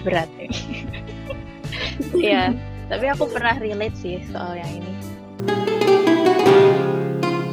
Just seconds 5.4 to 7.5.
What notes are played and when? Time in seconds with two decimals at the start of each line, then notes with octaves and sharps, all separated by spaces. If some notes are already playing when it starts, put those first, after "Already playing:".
Already playing: A#2 G3
5.48 G#4
5.67 A4
5.81 G#4
5.87 G4
6.07 E4
6.26 F#4
6.39 G#4
6.46 C#3 F3 G#3 G4
7.23 F4